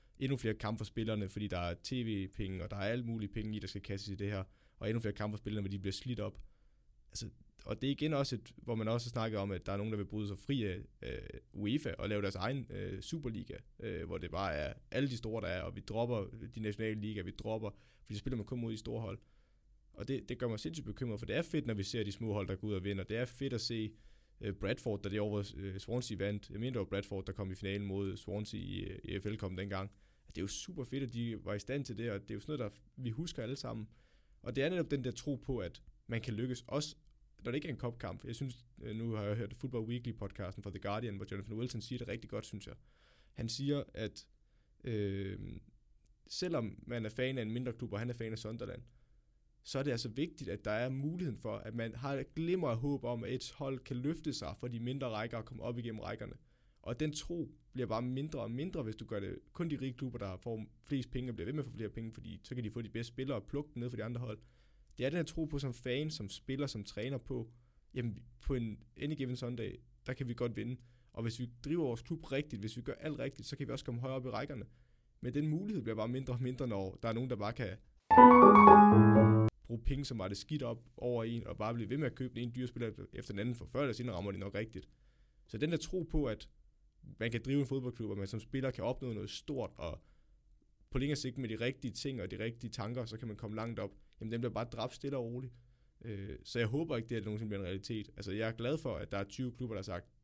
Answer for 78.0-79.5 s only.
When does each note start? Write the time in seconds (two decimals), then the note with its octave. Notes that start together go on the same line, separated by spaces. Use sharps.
78.11 A5
78.17 B3 B5
78.31 C#6
78.42 G#3 D6
78.55 C#6
78.67 G#3 G#5
78.92 A2
79.15 A2 C#5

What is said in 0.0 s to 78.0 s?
endnu flere kampe for spillerne, fordi der er tv-penge, og der er alle mulige penge i, der skal kastes i det her, og endnu flere kampe for spillerne, hvor de bliver slidt op altså, og det er igen også et, hvor man også snakker om, at der er nogen, der vil bryde sig fri af øh, UEFA og lave deres egen øh, Superliga, øh, hvor det bare er alle de store, der er, og vi dropper de nationale ligaer, vi dropper, fordi spiller man kun mod de store hold. Og det, det gør mig sindssygt bekymret, for det er fedt, når vi ser de små hold, der går ud og vinder. Det er fedt at se øh, Bradford, der det over øh, Swansea vandt. Jeg mener, det var Bradford, der kom i finalen mod Swansea i, øh, EFL kom dengang. Det er jo super fedt, at de var i stand til det, og det er jo sådan noget, der vi husker alle sammen. Og det er netop den der tro på, at man kan lykkes, også når det ikke er en kopkamp. Jeg synes, øh, nu har jeg hørt Football Weekly podcasten fra The Guardian, hvor Jonathan Wilson siger det rigtig godt, synes jeg. Han siger, at øh, selvom man er fan af en mindre klub, og han er fan af Sunderland, så er det altså vigtigt, at der er muligheden for, at man har et glimmer af håb om, at et hold kan løfte sig fra de mindre rækker og komme op igennem rækkerne. Og den tro bliver bare mindre og mindre, hvis du gør det kun de rige klubber, der får flest penge og bliver ved med at få flere penge, fordi så kan de få de bedste spillere og plukke dem ned for de andre hold. Det er den her tro på som fan, som spiller, som træner på, jamen på en any given Sunday, der kan vi godt vinde. Og hvis vi driver vores klub rigtigt, hvis vi gør alt rigtigt, så kan vi også komme højere op i rækkerne. Men den mulighed bliver bare mindre og mindre, når der er nogen, der bare kan